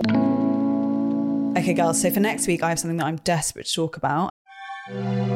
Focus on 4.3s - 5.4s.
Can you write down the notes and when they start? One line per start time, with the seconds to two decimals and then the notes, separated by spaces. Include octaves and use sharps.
4.45 G5 C#6 A6
4.85 B2 G3 B4 F5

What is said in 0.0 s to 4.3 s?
Okay, girls. So for next week, I have something that I'm desperate to talk about.